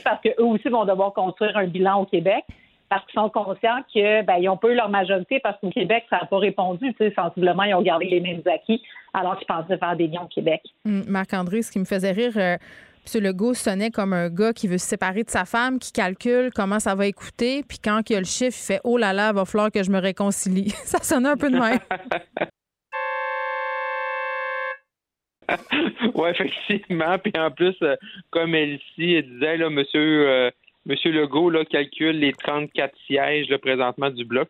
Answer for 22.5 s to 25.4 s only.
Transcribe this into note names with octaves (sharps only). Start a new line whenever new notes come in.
C5 C#5 A5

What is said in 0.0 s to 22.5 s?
parce qu'eux aussi vont devoir construire un bilan au Québec parce qu'ils sont conscients que ben, ils ont pas eu leur majorité parce qu'au Québec, ça n'a pas répondu. Sensiblement, ils ont gardé les mêmes acquis alors qu'ils pensaient faire des liens au Québec. Hmm, Marc-André, ce qui me faisait rire M. Legault sonnait comme un gars qui veut se séparer de sa femme, qui calcule comment ça va écouter, puis quand il y a le chiffre, il fait Oh là là, il va falloir que je me réconcilie. ça sonnait un peu de même.